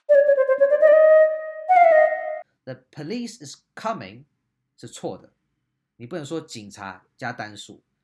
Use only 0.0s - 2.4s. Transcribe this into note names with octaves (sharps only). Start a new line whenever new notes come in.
D5
C#5
C#5
C5
C5
C#5
D5
D#5
D5
D#5
F#5
F5
E5
D#5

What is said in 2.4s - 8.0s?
The police is coming 是错的，你不能说警察加单数，